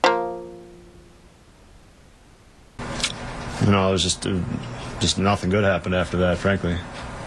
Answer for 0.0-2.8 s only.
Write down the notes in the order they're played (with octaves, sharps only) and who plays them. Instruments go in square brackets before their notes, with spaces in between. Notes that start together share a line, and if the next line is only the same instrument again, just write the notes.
[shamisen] F3 A#3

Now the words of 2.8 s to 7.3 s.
you know, it was just uh, just nothing good happened after that, frankly.